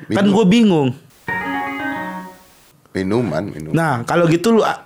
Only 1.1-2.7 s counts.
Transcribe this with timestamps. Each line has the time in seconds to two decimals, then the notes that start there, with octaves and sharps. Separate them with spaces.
1.28 F#3 A#4
1.41 C#4 G#4
1.54 F#4
1.62 C#4 G#4
1.79 C#4 D#4
1.92 F#3 D#4